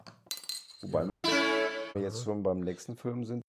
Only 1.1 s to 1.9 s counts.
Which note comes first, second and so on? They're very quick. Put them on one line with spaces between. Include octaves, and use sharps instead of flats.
E4 A3 C#4